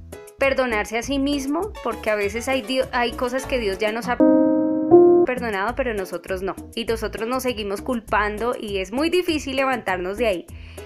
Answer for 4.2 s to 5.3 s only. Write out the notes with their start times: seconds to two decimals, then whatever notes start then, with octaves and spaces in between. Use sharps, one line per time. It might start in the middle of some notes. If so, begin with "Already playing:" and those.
Already playing: C4 D#4
4.91 F4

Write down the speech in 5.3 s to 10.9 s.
perdonado, pero nosotros no. Y nosotros nos seguimos culpando y es muy difícil levantarnos de ahí.